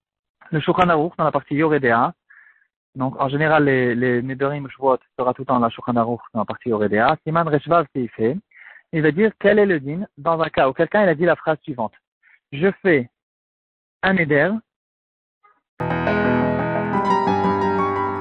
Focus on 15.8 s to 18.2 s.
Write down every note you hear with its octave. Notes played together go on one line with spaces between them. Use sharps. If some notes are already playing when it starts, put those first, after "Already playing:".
Already playing: E2 B2
E2
G#3
B2
E2
E2
G#3
G3 B5
B5
G3 A#5
G2 G#5
G2 B5
G3 A#5
G3 C#6
B5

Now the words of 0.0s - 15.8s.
Le Shulchan dans la partie Yoredea. Donc, en général, les, les Nederim Shvot sera tout le temps la Shulchan dans la partie Yoredea. Siman Reshvav fait. Il va dire quel est le din dans un cas où quelqu'un il a dit la phrase suivante. Je fais un Neder